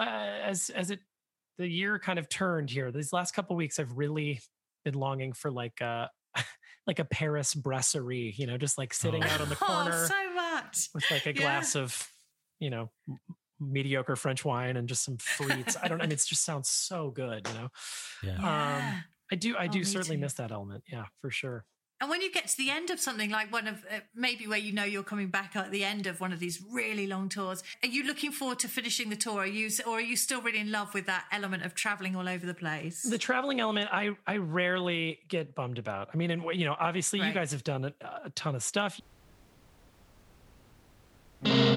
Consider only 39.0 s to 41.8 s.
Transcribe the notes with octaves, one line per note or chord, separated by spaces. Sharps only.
C3 G#3 A#3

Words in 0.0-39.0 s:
as as it the year kind of turned here these last couple weeks i've really been longing for like a like a paris brasserie you know just like sitting Oh. out on the corner Oh, so much. with like a Yeah. glass of you know mediocre French wine and just some frites. I don't. I mean, it just sounds so good. You know. Yeah. Yeah. Um, I do. I Oh, do me certainly too. miss that element. Yeah, for sure. And when you get to the end of something like one of uh, maybe where you know you're coming back at the end of one of these really long tours, are you looking forward to finishing the tour? Are you, or are you still really in love with that element of traveling all over the place? The traveling element, I I rarely get bummed about. I mean, and you know, obviously, you guys have done a, a ton of stuff.